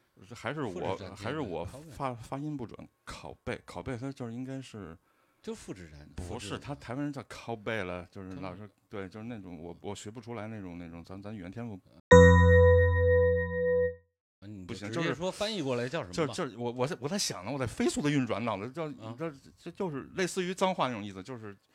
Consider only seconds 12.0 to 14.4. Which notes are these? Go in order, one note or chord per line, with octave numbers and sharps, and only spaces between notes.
F2 B4 A#6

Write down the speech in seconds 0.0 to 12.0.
还是我还是我发发音不准？拷贝拷贝，它就是应该是就复制粘。不是他台湾人叫拷贝了，就是老是对，就是那种我我学不出来那种那种咱咱语言天赋